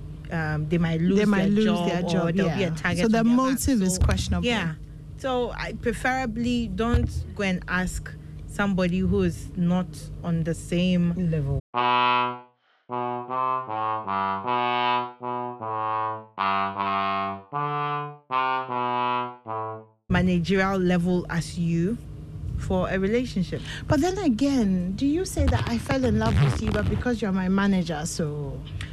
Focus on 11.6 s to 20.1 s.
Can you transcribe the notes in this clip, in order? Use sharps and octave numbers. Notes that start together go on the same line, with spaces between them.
B2
B2
C3
A2
G2
B2
B2
A2
G2
G2
D3
C3
B2
A2